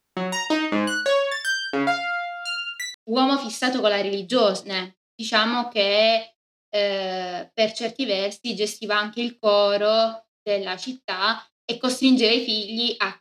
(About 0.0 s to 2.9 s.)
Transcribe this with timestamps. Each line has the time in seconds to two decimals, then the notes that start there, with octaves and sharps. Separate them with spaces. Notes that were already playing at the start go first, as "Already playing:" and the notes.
0.17 F#3
0.32 A#5
0.50 D#4
0.72 G#2
0.87 F#6
1.06 C#5
1.31 A6
1.45 G6
1.73 C#3
1.87 F5
2.45 F6
2.80 B6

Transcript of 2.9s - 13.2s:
uomo fissato con la religione. Diciamo che eh, per certi versi gestiva anche il coro della città e costringeva i figli a